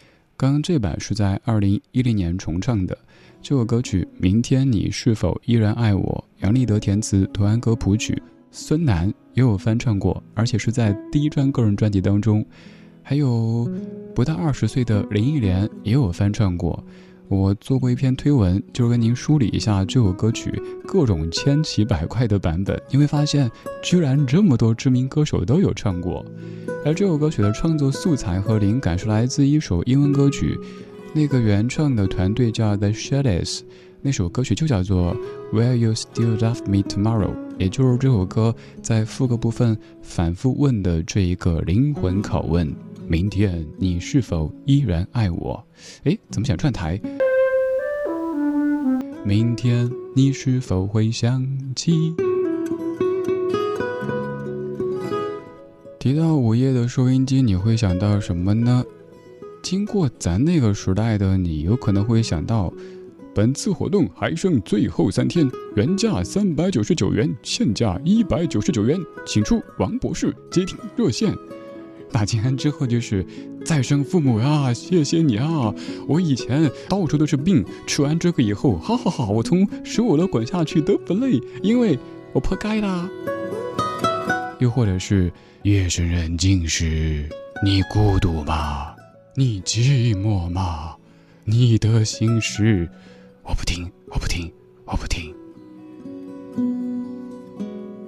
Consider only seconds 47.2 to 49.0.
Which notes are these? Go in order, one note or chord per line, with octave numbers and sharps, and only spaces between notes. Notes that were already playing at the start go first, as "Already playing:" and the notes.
Already playing: C5
C5
D5
E4
D4
D4
C4